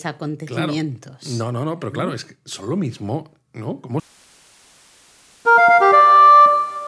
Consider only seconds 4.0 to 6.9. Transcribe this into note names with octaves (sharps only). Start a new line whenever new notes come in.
A#4
F5
F5
G4
D5